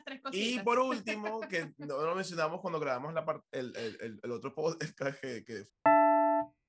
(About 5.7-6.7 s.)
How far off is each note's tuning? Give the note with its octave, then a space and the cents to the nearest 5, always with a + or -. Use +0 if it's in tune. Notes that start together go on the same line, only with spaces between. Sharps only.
D4 +0 E5 +20 A5 +0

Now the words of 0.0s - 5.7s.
tres Y cositas. por último, que no lo mencionamos cuando grabamos la el, el, el, otro podcast que, que,